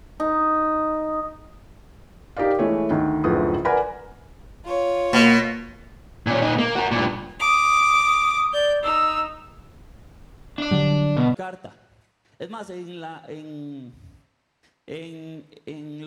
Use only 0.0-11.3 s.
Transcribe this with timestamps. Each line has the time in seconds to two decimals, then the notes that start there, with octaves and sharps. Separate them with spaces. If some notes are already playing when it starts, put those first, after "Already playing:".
0.20 D#4
2.37 D#4 G4 A#4 D5 F5
2.59 E3 G#3 A3 C#5
2.90 D2 D#3
3.24 F#1 D2 A2 F3 B4 D#6
3.65 A#4 B4 D5 F#5 G#5 B5
4.65 F4 C#5
5.13 B2 A#3
6.27 A#2 C#4
6.42 A#2 D#4
6.59 A#3
6.75 F#4 A#4
6.91 G2 A#2
7.41 D6 D#6
8.53 D5 G6
8.83 D#4 E6
10.58 D4 D5
10.71 D3 F#3 G3
11.17 B2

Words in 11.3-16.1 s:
carta. Es más, en, en